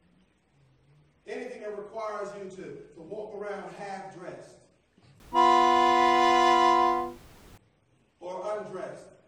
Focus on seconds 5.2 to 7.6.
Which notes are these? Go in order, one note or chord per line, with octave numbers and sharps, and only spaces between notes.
B3 F4 B5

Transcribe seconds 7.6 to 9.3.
or undressed